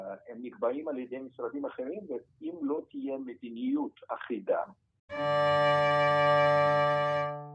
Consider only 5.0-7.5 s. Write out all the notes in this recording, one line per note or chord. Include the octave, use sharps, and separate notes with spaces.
D3 D5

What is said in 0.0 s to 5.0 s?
הם נקבעים על ידי משרדים אחרים, ואם לא תהיה מדיניות אחידה,